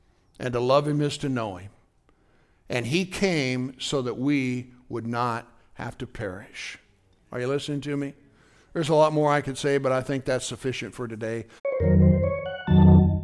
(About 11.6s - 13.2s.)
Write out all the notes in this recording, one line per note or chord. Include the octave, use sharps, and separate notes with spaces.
C#5
C5
F2 D#3 F#3 A#4
C5
C#5
F#5
F2 D#3 F#3 A5